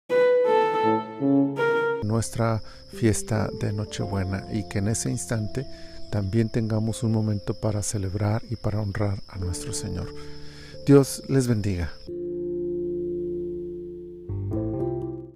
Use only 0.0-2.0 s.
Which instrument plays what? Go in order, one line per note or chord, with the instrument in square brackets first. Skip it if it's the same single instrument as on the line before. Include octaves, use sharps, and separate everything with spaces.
[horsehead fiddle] B4
A4
[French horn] A2
C#3
[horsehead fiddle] A#4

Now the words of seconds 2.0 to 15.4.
nuestra fiesta de Nochebuena y que en ese instante también tengamos un momento para celebrar y para honrar a nuestro Señor. Dios les bendiga.